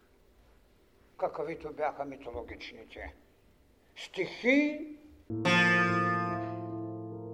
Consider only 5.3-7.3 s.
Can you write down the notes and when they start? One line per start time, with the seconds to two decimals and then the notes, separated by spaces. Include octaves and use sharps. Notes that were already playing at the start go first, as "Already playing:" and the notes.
Already playing: A2 A#3
5.45 F3 A#3
5.87 A2
6.29 E4
6.70 E4
7.12 A#4